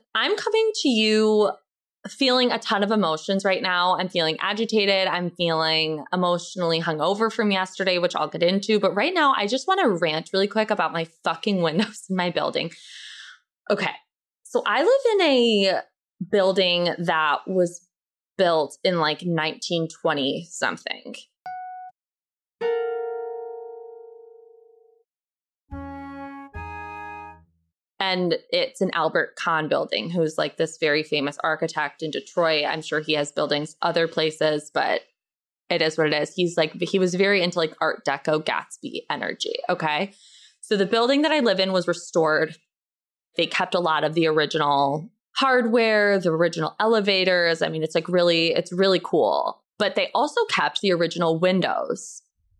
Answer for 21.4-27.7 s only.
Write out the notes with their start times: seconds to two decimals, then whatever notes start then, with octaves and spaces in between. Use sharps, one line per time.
21.46 F#5
22.61 A4 A#4 F5 F#5
25.71 E2 C#4
26.55 E2 D#4 G#4 G#5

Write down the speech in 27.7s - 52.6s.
And it's an Albert Kahn building, who's like this very famous architect in Detroit. I'm sure he has buildings other places, but it is what it is. He's like, he was very into like Art Deco Gatsby energy. Okay. So the building that I live in was restored. They kept a lot of the original hardware, the original elevators. I mean, it's like really, it's really cool. But they also kept the original windows.